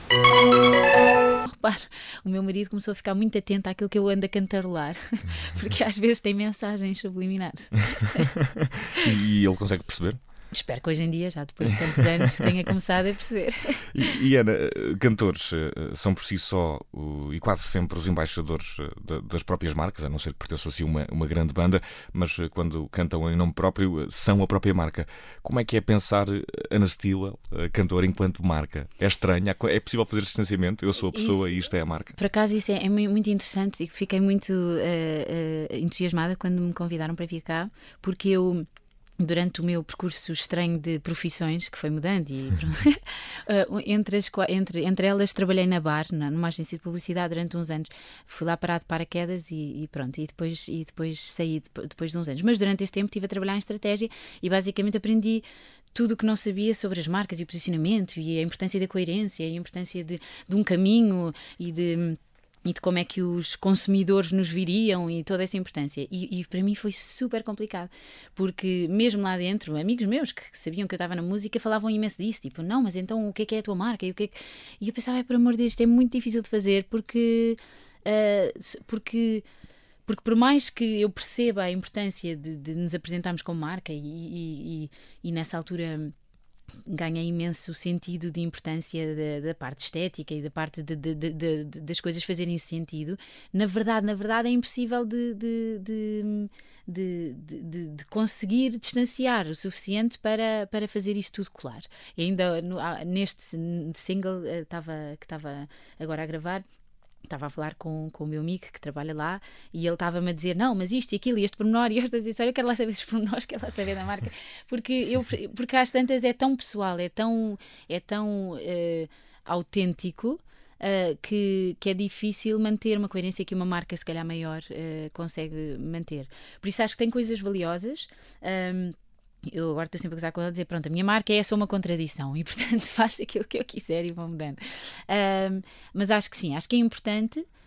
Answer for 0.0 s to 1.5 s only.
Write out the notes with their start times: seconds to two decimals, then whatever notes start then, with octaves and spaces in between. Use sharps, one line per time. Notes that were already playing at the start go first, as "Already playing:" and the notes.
0.10 B2 B5
0.24 C#6
0.31 B3 B5
0.38 C#6
0.52 B2 E6
0.63 C#6
0.73 F#3 B5
0.83 A5
0.94 B3
1.14 A4